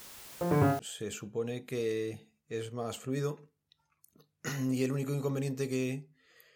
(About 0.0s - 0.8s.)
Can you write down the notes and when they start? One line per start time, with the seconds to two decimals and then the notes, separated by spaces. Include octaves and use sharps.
0.41 F3
0.51 D3
0.61 C#3